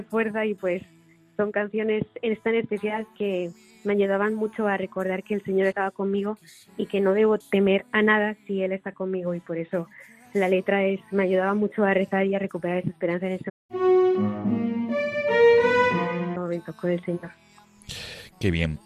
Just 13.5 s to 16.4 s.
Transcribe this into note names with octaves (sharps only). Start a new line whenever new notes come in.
F#4
G#2
A#3
D5
A#4
B4
F3